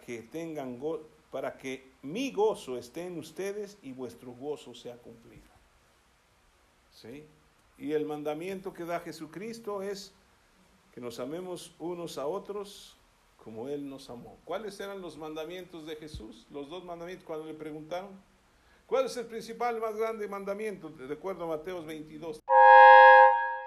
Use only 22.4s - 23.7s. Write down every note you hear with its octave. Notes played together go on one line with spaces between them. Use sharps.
C5 G#5 A#5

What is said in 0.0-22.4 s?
que tengan para que mi gozo esté en ustedes y vuestro gozo sea cumplido. ¿Sí? Y el mandamiento que da Jesucristo es que nos amemos unos a otros como Él nos amó. ¿Cuáles eran los mandamientos de Jesús? Los dos mandamientos cuando le preguntaron. ¿Cuál es el principal, más grande mandamiento? De acuerdo a Mateos 22,